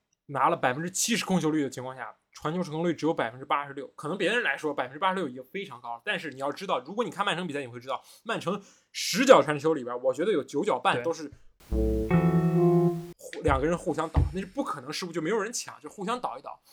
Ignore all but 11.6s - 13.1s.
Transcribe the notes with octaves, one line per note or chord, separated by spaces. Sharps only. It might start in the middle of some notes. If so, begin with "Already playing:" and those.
B1 A2
F2 E3 F3 F#4
F4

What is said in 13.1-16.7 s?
两个人互相倒，那是不可能失误，就没有人抢，就互相倒一倒。